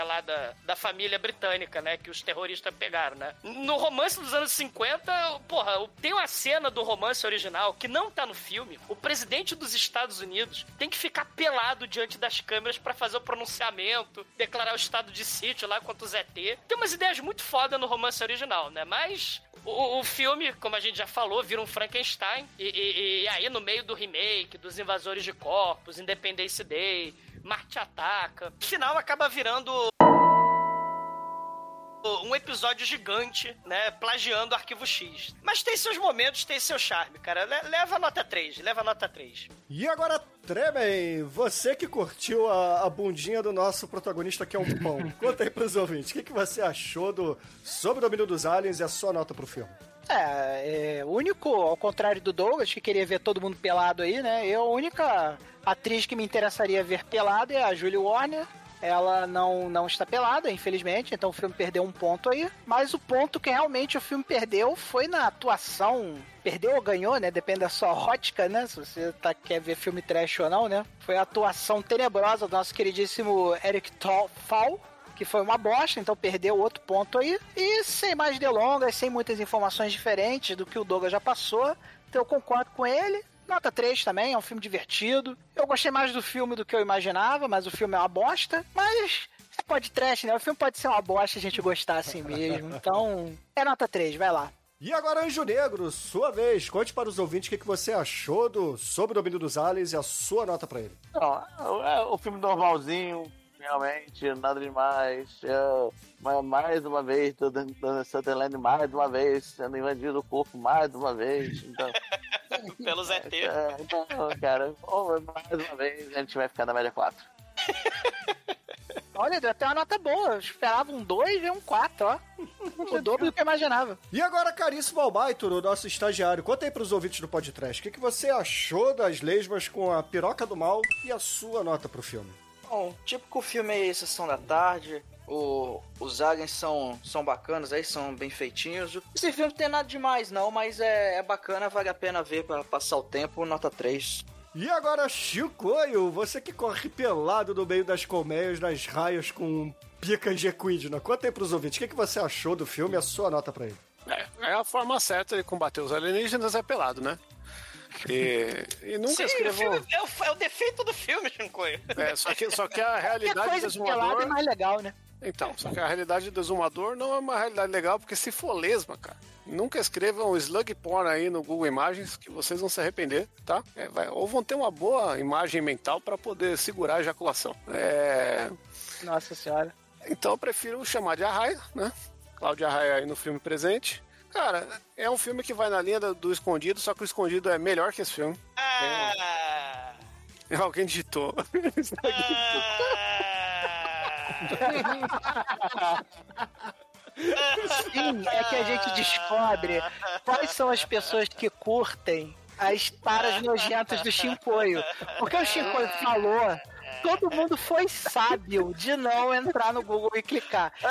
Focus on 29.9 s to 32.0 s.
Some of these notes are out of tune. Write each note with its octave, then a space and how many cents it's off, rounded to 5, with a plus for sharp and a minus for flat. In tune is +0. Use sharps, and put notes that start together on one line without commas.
E5 +0 B5 +0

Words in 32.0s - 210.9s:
um episódio gigante, né? Plagiando Arquivo X. Mas tem seus momentos, tem seu charme, cara. Le- leva a nota 3, leva a nota 3. E agora, Tremen, você que curtiu a, a bundinha do nosso protagonista que é um pão, conta aí pros ouvintes, o que, que você achou do Sobre o Domínio dos Aliens e a sua nota pro filme? É, é, único, ao contrário do Douglas, que queria ver todo mundo pelado aí, né? Eu, a única atriz que me interessaria ver pelada é a Julie Warner. Ela não, não está pelada, infelizmente, então o filme perdeu um ponto aí. Mas o ponto que realmente o filme perdeu foi na atuação. Perdeu ou ganhou, né? Depende da sua ótica, né? Se você tá, quer ver filme trash ou não, né? Foi a atuação tenebrosa do nosso queridíssimo Eric Fall que foi uma bosta, então perdeu outro ponto aí. E sem mais delongas, sem muitas informações diferentes do que o Douglas já passou, então eu concordo com ele. Nota 3 também, é um filme divertido. Eu gostei mais do filme do que eu imaginava, mas o filme é uma bosta. Mas é pode trash, né? O filme pode ser uma bosta a gente gostar assim mesmo. Então, é nota 3, vai lá. E agora, Anjo Negro, sua vez, conte para os ouvintes o que, que você achou do Sobre o Domínio dos Aliens e a sua nota pra ele. Não, é o filme normalzinho, realmente, nada demais. Eu, ma- mais uma vez, tô dando Sutherland mais uma vez, sendo invadido o corpo mais uma vez. Então, Pelo ZT. é, então cara, ou mais uma vez a gente vai ficar na média 4. Olha, deu até uma nota boa. Eu esperava um 2 e um 4, ó. O dobro do que eu imaginava. E agora, caríssimo Albaito, o nosso estagiário, conta aí pros ouvintes do podcast, o que, que você achou das lesmas com a piroca do mal e a sua nota pro filme? Bom, típico filme aí, Sessão da Tarde. O, os aliens são, são bacanas aí, são bem feitinhos. Esse filme não tem nada demais não, mas é, é bacana, vale a pena ver para passar o tempo, nota 3. E agora, Chicoio, você que corre pelado no meio das colmeias, das raias com pica equidna, conta aí pros ouvintes, o que, que você achou do filme e a sua nota pra ele? É, é a forma certa de combater os alienígenas é pelado, né? E, e nunca Sim, o é, o, é o defeito do filme, Shinkoio. É, só que, só que a realidade do de pelado é mais legal, né? Então, só que a realidade do exumador não é uma realidade legal, porque se for lesma, cara, nunca escrevam slug porn aí no Google Imagens, que vocês vão se arrepender, tá? É, vai- ou vão ter uma boa imagem mental para poder segurar a ejaculação. É, Nossa senhora. então eu prefiro chamar de Arraia, né? Cláudia Arraia aí no filme presente. Cara, é um filme que vai na linha do, do Escondido, só que o Escondido é melhor que esse filme. Ah, É, alguém digitou. Sim, é que a gente descobre quais são as pessoas que curtem as taras nojentas do Shinkoio. Porque o Shinkoio falou, todo mundo foi sábio de não entrar no Google e clicar.